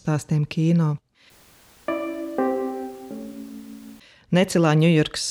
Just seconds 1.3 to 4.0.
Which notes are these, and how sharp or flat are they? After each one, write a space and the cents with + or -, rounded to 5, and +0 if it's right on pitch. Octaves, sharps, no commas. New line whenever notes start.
C#4 +0 E4 +0 D5 +5
C4 +0 G4 +0
A3 +0 C#4 +0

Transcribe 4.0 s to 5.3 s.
Necilā Ņujorkas